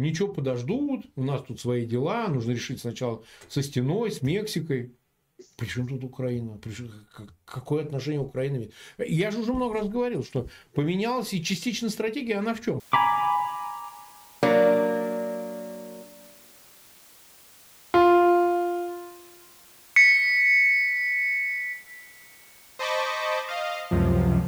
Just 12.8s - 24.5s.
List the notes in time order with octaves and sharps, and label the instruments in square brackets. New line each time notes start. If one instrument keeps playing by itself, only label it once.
[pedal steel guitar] G#5 A#5 B5 D6
[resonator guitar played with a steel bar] F#3 A#3 D4
[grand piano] F4
[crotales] B6 C#7
[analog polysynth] C5 D#5 A5 B5 C#6 D6
D#5 F5
C#2 F#2 C3 F3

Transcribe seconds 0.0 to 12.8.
Ничего, подождут, у нас тут свои дела, нужно решить сначала со стеной, с Мексикой. Причем тут Украина? Причем, какое отношение Украина имеет? Я же уже много раз говорил, что поменялась и частично стратегия, она в чем?